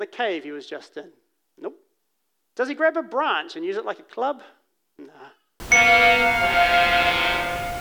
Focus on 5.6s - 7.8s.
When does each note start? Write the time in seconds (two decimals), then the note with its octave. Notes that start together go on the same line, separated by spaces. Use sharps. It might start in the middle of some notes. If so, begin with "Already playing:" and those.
5.72 A#3 B3 F5 C#7
6.41 E2 C3 F3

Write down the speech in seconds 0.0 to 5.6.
the cave he was just in? Nope. Does he grab a branch and use it like a club? Nah